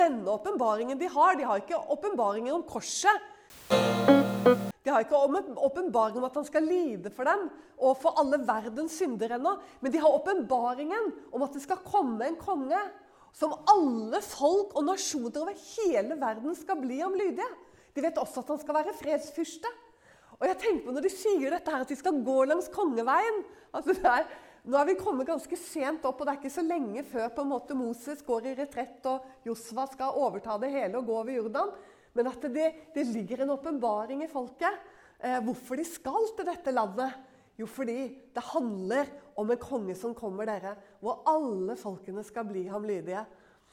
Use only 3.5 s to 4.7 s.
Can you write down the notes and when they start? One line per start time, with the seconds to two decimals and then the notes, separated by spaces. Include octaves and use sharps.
3.71 C2 A#2 F3
4.08 C#4
4.46 B3